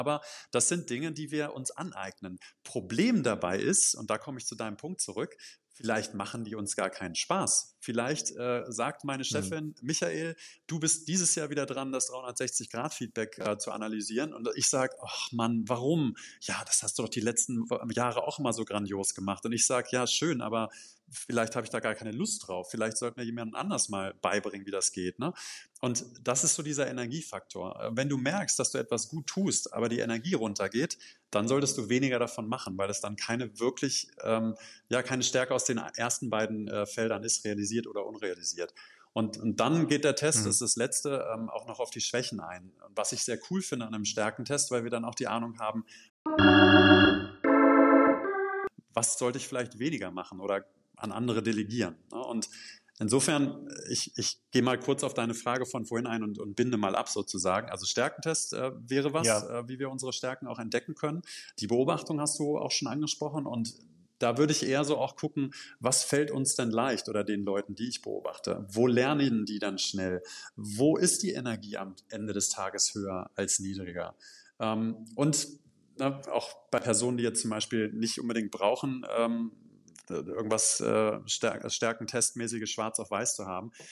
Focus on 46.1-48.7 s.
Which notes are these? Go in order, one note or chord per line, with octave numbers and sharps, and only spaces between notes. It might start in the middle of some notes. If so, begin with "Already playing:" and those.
D#4
G2 D4 D#4 F#4 F6 G#6
C#4 E4 A4 C5
G4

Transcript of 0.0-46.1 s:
Aber das sind Dinge, die wir uns aneignen. Problem dabei ist, und da komme ich zu deinem Punkt zurück, vielleicht machen die uns gar keinen Spaß. Vielleicht äh, sagt meine Chefin, mhm. Michael, du bist dieses Jahr wieder dran, das 360-Grad-Feedback äh, zu analysieren. Und ich sage, ach Mann, warum? Ja, das hast du doch die letzten Jahre auch immer so grandios gemacht. Und ich sage, ja, schön, aber vielleicht habe ich da gar keine Lust drauf. Vielleicht sollten wir jemandem anders mal beibringen, wie das geht. Ne? Und das ist so dieser Energiefaktor. Wenn du merkst, dass du etwas gut tust, aber die Energie runtergeht, dann solltest du weniger davon machen, weil es dann keine wirklich, ähm, ja, keine Stärke aus den ersten beiden äh, Feldern ist, realisiert realisiert oder unrealisiert. Und, und dann geht der Test, mhm. das ist das letzte, ähm, auch noch auf die Schwächen ein. Was ich sehr cool finde an einem Stärkentest, weil wir dann auch die Ahnung haben,